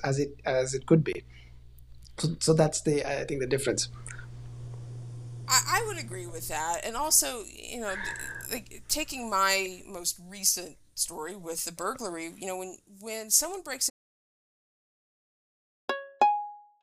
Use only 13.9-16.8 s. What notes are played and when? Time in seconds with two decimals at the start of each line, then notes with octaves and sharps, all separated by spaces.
15.89 C#5
16.21 G#5